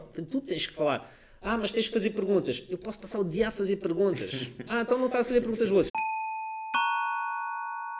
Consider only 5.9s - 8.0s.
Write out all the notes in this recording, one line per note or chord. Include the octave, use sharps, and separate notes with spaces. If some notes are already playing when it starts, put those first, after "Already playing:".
A5 D#7
A#5 C#6 F#6 D#7